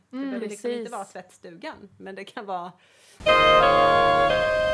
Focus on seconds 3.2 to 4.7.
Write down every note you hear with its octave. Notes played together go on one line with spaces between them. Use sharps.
G#2 D#3 A#3 F4 C5 D#5
C#5 F5
C5 D#5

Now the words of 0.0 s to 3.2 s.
det Mm, behöver liksom inte vara tvättstugan. Men det kan vara